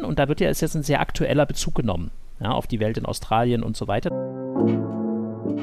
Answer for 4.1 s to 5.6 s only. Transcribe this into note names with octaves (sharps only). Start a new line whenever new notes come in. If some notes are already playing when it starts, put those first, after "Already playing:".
Already playing: C3 G3 C4
A2 F3 A#3 C#4
A3 D4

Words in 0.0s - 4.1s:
und da wird ja jetzt ein sehr aktueller Bezug genommen ja, auf die Welt in Australien und so weiter.